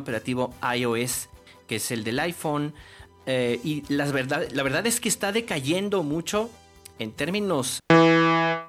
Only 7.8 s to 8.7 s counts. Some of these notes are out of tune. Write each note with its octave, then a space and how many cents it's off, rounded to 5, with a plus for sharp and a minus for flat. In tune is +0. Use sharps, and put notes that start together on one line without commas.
E3 -5